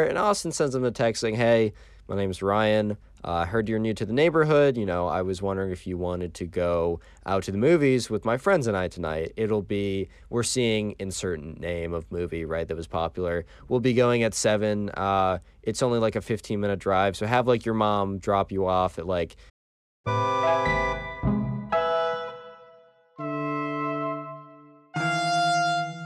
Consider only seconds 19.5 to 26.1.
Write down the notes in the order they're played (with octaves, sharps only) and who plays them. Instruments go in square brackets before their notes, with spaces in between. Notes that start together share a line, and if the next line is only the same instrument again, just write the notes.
[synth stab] A2 [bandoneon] C3 B4 D6
[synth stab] E5 G#5
G#1 D#2 B6
A#1 C3 G#3
[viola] B4 [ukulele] E5 [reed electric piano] G#5 E6
[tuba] D3 [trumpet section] E5 C6
[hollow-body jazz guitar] D#3 E3 [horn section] F5